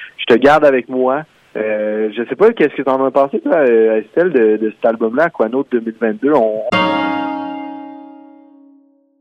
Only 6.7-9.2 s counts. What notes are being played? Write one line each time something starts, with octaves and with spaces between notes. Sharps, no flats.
C#4 D#4 F5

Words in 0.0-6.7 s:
Je te garde avec moi Euh, je sais pas, qu'est-ce que tu en as pensé, toi, euh, Estelle, de, de cet album-là, Aquanaut 2022? On,